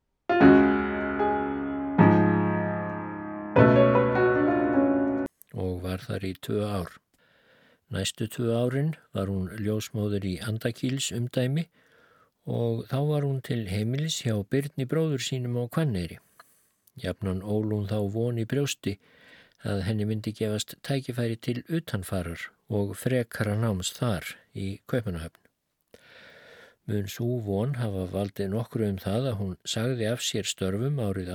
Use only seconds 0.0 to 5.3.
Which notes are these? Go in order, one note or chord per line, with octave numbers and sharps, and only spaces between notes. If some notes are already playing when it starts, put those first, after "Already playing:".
F4
C#2 C#3 G#3 F#4
G#4
G#2 F3 G#3
C#2 B2 A3 B4
C#5
B4
F#4
D4
F4
D4
C#4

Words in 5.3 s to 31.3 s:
og var þar í tvö ár. Næstu tvö árin var hún ljósmóður í Andakíls umdæmi og þá var hún til heimilis hjá Byrni bróður sínum á Kvanneyri. Jafnan ólún þá von í brjósti að henni myndi gefast tækifæri til utanfarar og frekara náms þar í Kaupanahöfn. Mun svo von hafa valdið nokkru um það að hún sagði af sér störfum árið